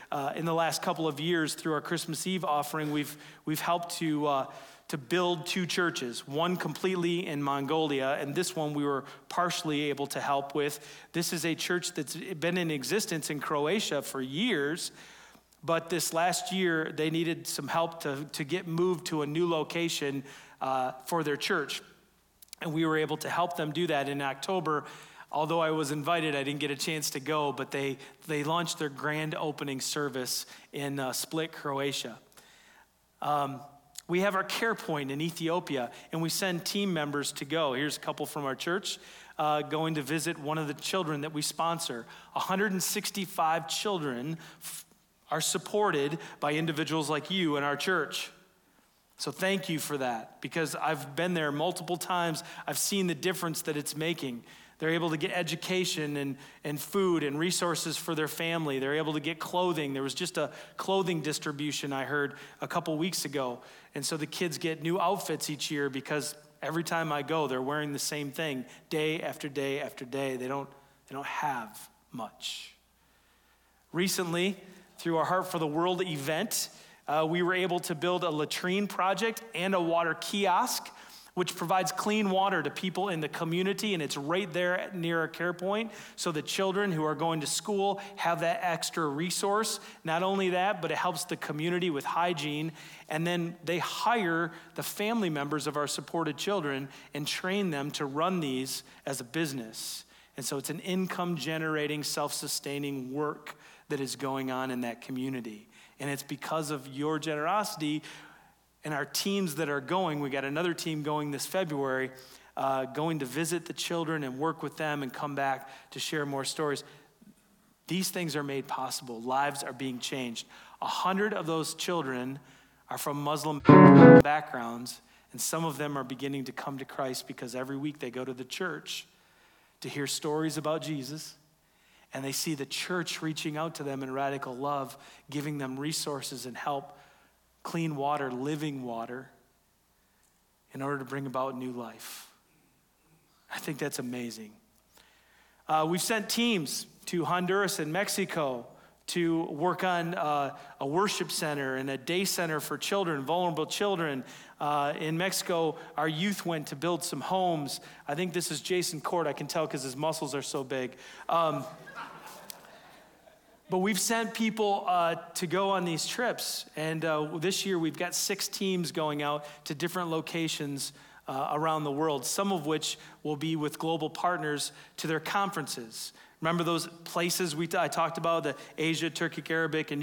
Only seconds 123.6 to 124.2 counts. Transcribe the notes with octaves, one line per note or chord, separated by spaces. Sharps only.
D3 F#3
C#3
E3 B3